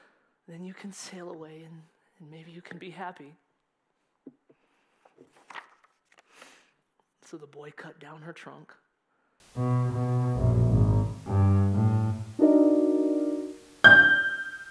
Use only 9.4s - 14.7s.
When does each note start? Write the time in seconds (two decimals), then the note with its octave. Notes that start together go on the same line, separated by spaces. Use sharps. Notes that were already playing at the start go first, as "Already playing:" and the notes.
9.57 B2
9.93 B2
10.35 A#1 F#2
10.67 G#1
11.26 G2
11.73 A2
12.39 D4 D#4 F#4 A#4 D5 D#5
13.84 G6